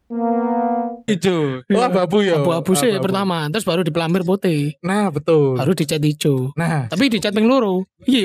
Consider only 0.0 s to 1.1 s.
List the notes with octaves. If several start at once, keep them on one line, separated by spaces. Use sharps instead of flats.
A#3 B3